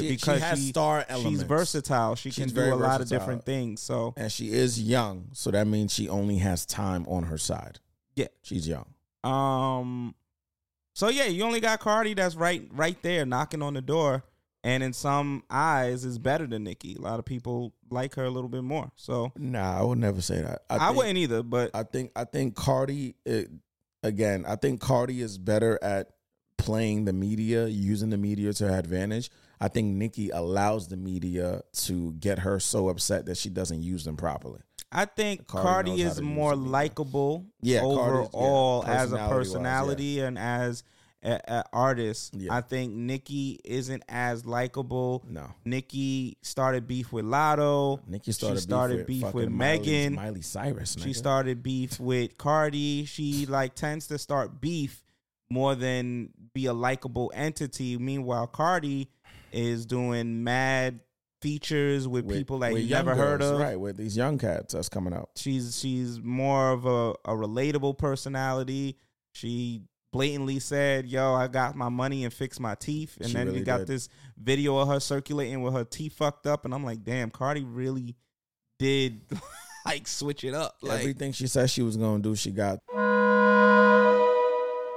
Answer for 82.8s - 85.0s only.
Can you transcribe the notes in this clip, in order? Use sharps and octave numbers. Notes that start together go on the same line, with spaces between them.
G#3 B4 D#5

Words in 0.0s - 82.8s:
She- she because has star elements. She's versatile. She She's can do a lot of different things. So and she is young, so that means she only has time on her side. yeah. She's young. Um. So yeah, you only got Cardi that's right, right there, knocking on the door, and in some eyes is better than Nicki. A lot of people like her a little bit more. So Nah, I would never say that. I, think- wouldn't either. But I think I think Cardi it, again. I think Cardi is better at playing the media, using the media to her advantage. I think Nicki allows the media to get her so upset that she doesn't use them properly. I think Cardi Cardi, is more likable Yeah, overall yeah, as a personality and as an artist. Yeah. I think Nicki isn't as likable. No. Nicki started beef with Latto. Nicki started, she started beef, beef with, with, Megan. Miley Cyrus. She started beef with Cardi. She like tends to start beef more than be a likable entity. Meanwhile, Cardi is doing mad features with, With- people that with you never heard of. right? With these young cats that's coming out. She's she's more of a, a relatable personality. She blatantly said, "Yo, I got my money and fixed my teeth," and She then really you got did. this video of her circulating with her teeth fucked up, and I'm like, "Damn, Cardi really did like switch it up." Like, Everything she said she was going to do, she got